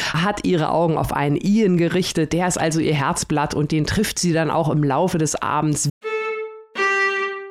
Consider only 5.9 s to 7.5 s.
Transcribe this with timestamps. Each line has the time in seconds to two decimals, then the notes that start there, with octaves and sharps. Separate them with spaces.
6.04 A4
6.76 G4